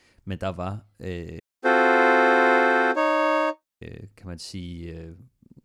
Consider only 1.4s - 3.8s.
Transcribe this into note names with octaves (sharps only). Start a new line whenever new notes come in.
C4 F4 F#4 A4 C5
D#4 C#5